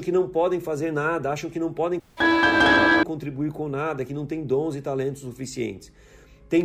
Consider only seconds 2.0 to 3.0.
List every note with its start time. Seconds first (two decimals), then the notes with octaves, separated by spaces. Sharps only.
2.20 E4 G#6
2.43 G6
2.60 G6
2.66 G#6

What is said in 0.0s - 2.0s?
que não podem fazer nada, acham que não podem